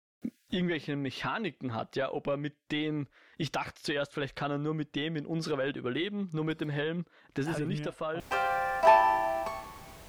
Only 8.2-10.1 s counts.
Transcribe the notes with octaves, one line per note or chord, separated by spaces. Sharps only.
G4 C5 D5 F5
E4 G4 A5
C#6